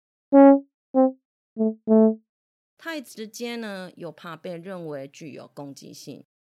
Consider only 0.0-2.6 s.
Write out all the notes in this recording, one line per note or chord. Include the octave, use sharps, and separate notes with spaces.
C#4
C4
A3
A3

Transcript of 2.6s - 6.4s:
太直接呢，又怕被认为具有攻击性。